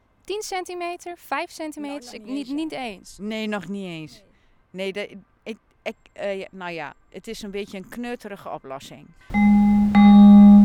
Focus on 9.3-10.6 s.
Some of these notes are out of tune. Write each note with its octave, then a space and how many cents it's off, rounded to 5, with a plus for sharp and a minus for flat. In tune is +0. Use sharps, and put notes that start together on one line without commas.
G#3 -15
G#3 -30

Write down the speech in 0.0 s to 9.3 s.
10 centimeter, 5 centimeter, nou, niet, niet, eens. Nee, nog niet eens. Nee, de, ik, ik, uh, nou ja, het is een beetje een kneuterige oplossing.